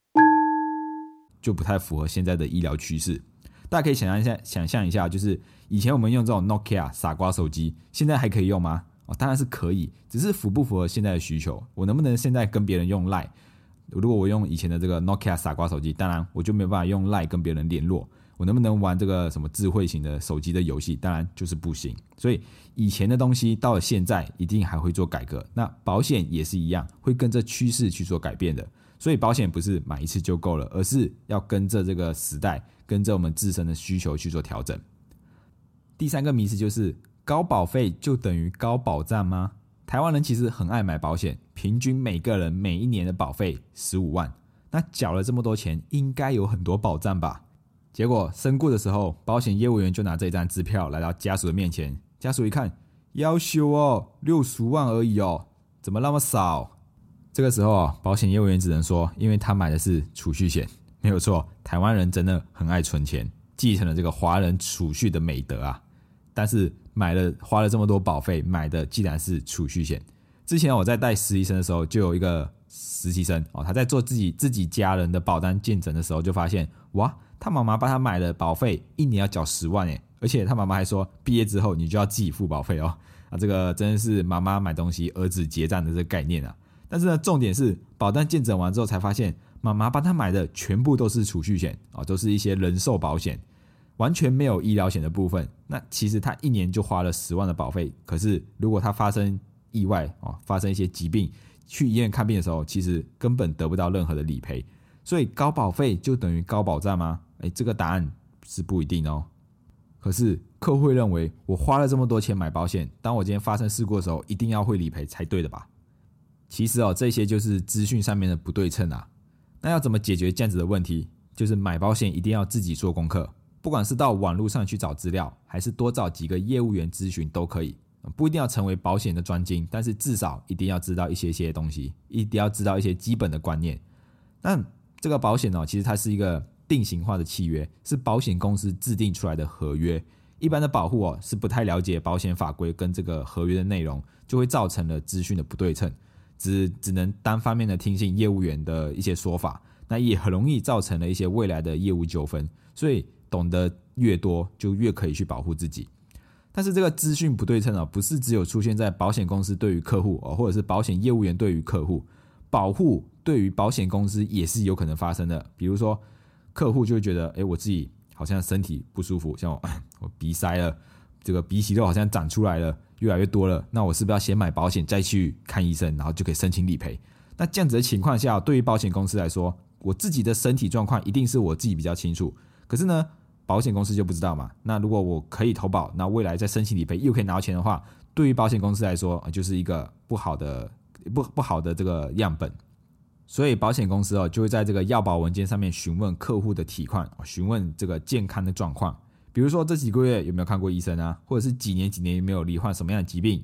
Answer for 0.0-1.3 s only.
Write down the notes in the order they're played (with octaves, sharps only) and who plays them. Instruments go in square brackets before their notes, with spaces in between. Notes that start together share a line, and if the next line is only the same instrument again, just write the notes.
[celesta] D#4 A5 G#6